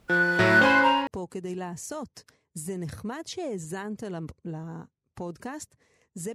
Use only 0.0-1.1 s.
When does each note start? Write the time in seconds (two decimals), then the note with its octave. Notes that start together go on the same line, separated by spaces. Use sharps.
0.09 F3 F#6
0.39 A2 F#3 E5 A#6
0.61 C#4 C5 G#5 B5
0.82 A#5